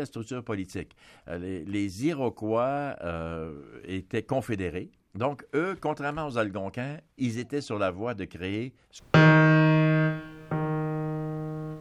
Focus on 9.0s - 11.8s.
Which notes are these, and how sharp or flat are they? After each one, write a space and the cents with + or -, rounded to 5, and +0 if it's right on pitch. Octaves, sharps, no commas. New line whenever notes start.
D#3 +10
D#3 -5